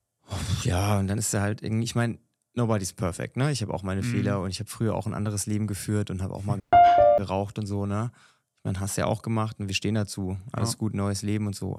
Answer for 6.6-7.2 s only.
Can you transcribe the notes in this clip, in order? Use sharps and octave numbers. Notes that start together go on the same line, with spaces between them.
F5
D5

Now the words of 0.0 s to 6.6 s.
Ja, und dann ist er halt irgendwie, ich meine, nobody's perfect, ne? Ich habe auch meine mhm. Fehler und ich habe früher auch ein anderes Leben geführt und habe auch mal mhm.